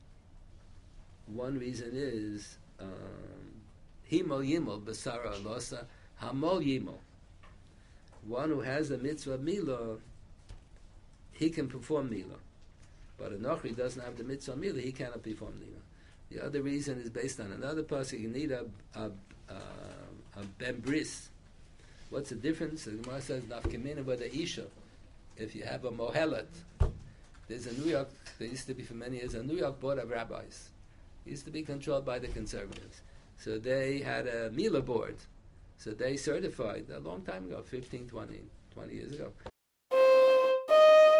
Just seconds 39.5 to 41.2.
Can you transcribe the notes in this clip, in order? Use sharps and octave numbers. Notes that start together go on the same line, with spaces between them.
C5
D#5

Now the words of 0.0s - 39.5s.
one reason is um, Himol Yimol Basara Alosa Hamol Yimol. One who has a mitzvah Mila, he can perform Mila. But a Nochri doesn't have the mitzvah Mila, he cannot perform Mila. The other reason is based on another pasuk. You need a a, a, a ben bris. What's the difference? The Gemara says nafkemina the isha. If you have a mohelet, there's a New York. There used to be for many years a New York board of rabbis. It used to be controlled by the conservatives. So they had a Mila board. So they certified a long time ago, 15, 20, 20 years ago.